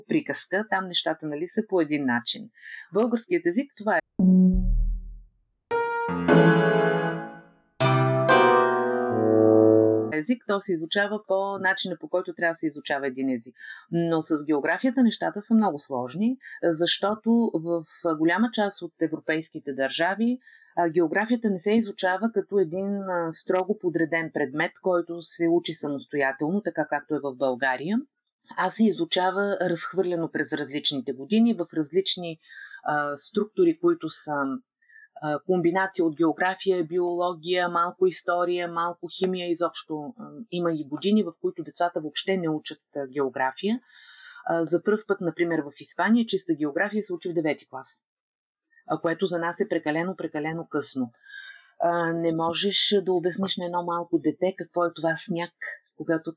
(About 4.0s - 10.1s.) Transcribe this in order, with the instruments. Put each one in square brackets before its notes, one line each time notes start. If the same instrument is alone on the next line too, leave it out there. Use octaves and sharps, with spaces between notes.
[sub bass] F#3
D#1
[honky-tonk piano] A#4
F2
E3 F3 G#3 A3 C#4
[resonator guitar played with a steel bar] C3 G3 [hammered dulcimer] E4 E5
[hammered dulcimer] B2 A#3 B3 [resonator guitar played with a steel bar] F#4 G4 C5
[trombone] A2